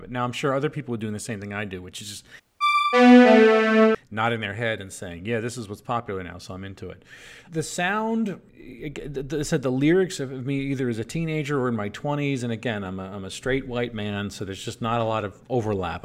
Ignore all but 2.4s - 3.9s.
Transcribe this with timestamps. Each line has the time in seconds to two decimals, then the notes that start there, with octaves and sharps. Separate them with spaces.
2.60 D6
2.93 B3
3.24 A3